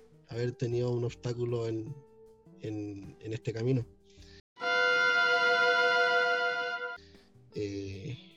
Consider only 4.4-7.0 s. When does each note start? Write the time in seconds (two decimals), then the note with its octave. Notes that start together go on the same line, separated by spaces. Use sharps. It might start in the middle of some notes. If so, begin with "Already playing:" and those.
4.61 B4 F5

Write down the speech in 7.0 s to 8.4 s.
Eh,